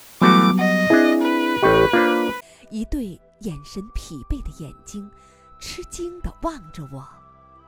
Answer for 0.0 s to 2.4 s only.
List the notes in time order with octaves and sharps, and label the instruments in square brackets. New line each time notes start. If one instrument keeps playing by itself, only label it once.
[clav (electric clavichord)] E3 A3 F#4 [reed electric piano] F#3 G3 B3 [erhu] D6
[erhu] D#5 [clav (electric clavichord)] F#5
[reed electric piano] C4 E4 [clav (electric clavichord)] D4 G#4
[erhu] B4
[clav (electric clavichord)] A1 D#5 [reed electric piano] G4 C#6 G6
[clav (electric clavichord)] A#3 D4 C5 [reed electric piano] F4